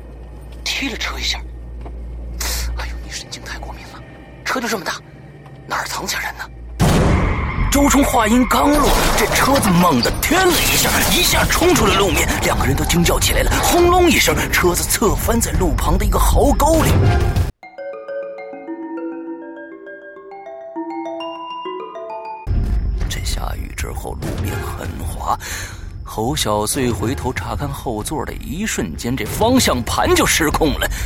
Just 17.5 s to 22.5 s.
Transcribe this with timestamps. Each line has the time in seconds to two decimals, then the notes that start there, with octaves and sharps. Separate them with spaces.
17.63 F#5
17.78 C#5
17.93 A4
18.08 C#5
18.23 A4
18.38 F#5
18.53 C#4
18.68 E4
18.83 E4
18.97 B4
19.12 C#4
19.27 E4
19.42 D5
19.56 D5
19.72 G4
19.87 D5
20.02 D5
20.16 G4
20.31 G5
20.46 E5
20.61 E5
20.76 E4
20.90 G5
21.06 E5
21.20 B5
21.35 B5
21.50 B5
21.65 F#4
21.80 A4
21.95 E5
22.10 A5
22.25 A5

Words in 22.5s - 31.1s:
这下雨之后，路面很滑。侯小碎回头查看后座的一瞬间，这方向盘就失控了。